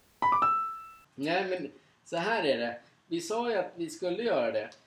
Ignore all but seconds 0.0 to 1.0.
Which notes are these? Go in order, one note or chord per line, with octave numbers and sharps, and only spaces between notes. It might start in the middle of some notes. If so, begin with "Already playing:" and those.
B5
D6
E6